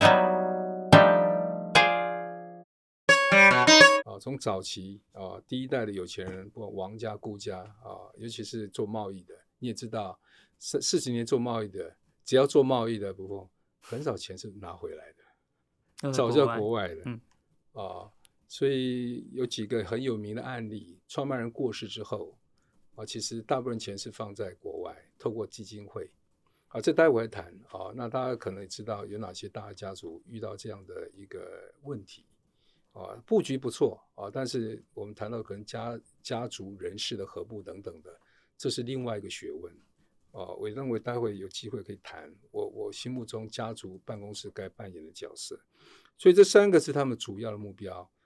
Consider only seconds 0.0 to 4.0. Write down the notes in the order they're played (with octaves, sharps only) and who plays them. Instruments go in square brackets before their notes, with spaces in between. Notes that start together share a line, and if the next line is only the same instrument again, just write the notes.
[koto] F#3 G3 B3 D#4 E4
F3 G3 A3 D4 D#4 G4
F4 G#4 C5 D5 F5
[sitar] C#5
G3
B2
D#4
C#5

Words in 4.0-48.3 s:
啊？从早期啊，第一代的有钱人，不管王家、顾家啊，尤其是做贸易的，你也知道，四四十年做贸易的，只要做贸易的，不过很少钱是拿回来的，早就在国外的，嗯啊。所以有几个很有名的案例，创办人过世之后，啊，其实大部分钱是放在国外，透过基金会，啊，这待会会谈啊。那大家可能也知道有哪些大家族遇到这样的一个问题，啊，布局不错啊，但是我们谈到可能家家族人士的合部等等的，这是另外一个学问，啊，我认为待会有机会可以谈我我心目中家族办公室该扮演的角色。所以这三个是他们主要的目标。